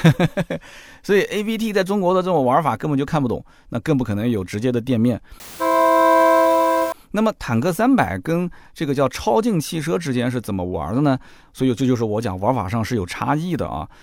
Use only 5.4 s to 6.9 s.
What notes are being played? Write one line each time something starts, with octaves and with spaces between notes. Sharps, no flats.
E4 C5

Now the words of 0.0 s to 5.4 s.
所以 A B T 在中国的这种玩法根本就看不懂，那更不可能有直接的店面。